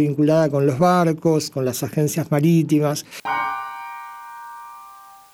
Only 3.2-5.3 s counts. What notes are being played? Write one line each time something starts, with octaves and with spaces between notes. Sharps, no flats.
G5 A#5 C6 D6 F#6 C#7